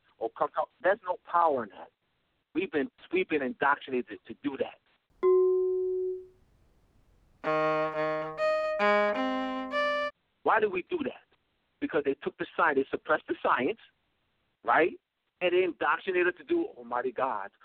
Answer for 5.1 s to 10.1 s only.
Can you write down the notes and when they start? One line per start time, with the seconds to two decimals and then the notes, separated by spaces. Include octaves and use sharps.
5.23 F#4
7.44 D#3
7.95 D#3
8.38 D#5
8.79 G#3
9.15 C4
9.72 D5